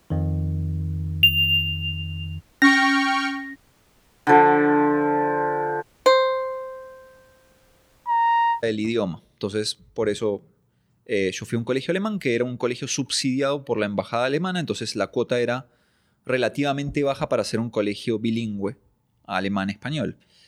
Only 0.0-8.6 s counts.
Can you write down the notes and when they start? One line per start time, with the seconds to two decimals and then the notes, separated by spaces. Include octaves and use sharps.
0.10 F2 D#3
1.23 F7
2.62 C#4 G5 C#6 F6 A#6
4.27 D3 F3
6.06 C5
8.08 A#5